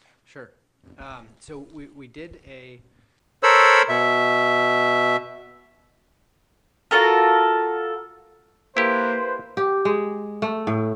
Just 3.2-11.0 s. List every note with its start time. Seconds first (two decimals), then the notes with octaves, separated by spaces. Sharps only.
3.43 A4 A#4 C5 C#5 B5 E6
3.89 B2 E5
6.91 F4 F#4 A4 A#4
8.77 A#3 E4 G4 B4 C5
9.57 G4
9.85 G#3
10.42 A3
10.67 A2